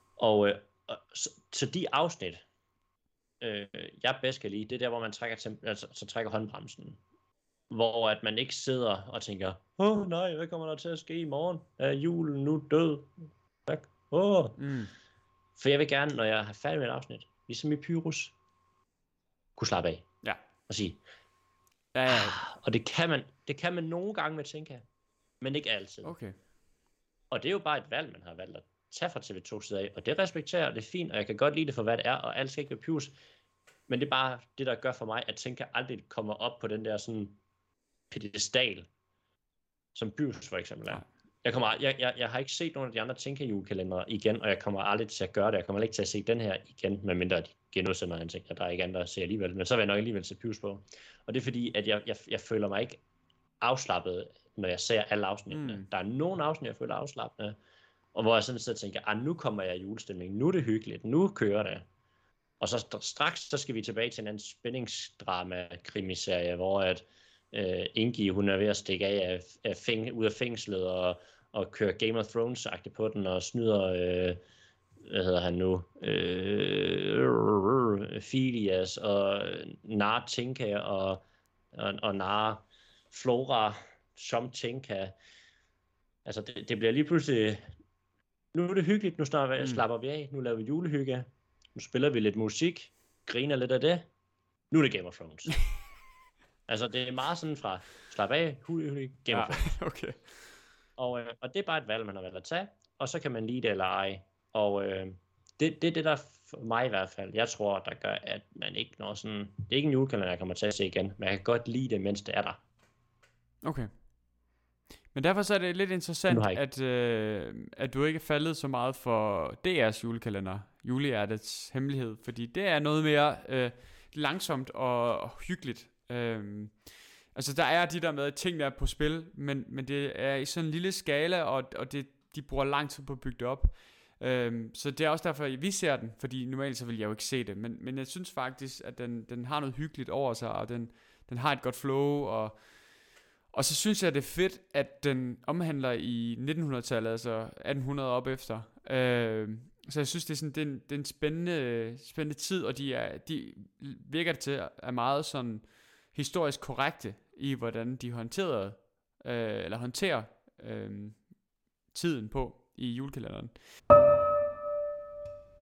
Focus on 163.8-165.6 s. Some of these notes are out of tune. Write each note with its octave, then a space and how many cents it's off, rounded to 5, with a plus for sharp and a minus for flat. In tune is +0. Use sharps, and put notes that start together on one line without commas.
D5 +0 D#6 +45